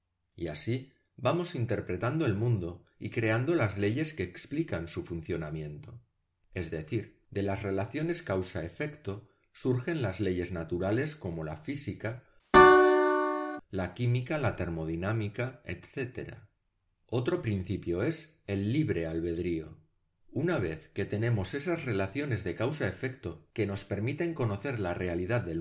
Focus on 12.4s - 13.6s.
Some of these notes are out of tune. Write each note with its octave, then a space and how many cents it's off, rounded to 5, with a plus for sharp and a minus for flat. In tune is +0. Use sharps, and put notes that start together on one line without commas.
D4 +45 F#4 +0 D5 +0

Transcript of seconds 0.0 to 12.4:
Y así vamos interpretando el mundo y creando las leyes que explican su funcionamiento. Es decir, de las relaciones causa-efecto surgen las leyes naturales como la física,